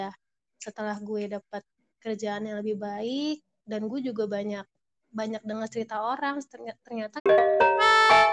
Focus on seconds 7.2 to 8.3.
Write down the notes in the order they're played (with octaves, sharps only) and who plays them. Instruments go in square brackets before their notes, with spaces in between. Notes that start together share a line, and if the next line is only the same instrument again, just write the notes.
[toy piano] G4 D#5
F5
C#5 A#5
[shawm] A4
[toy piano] E5 G#5 C#6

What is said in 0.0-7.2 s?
ya. Setelah gue dapat kerjaan yang lebih baik dan gue juga banyak banyak dengar cerita orang ternyata, ternyata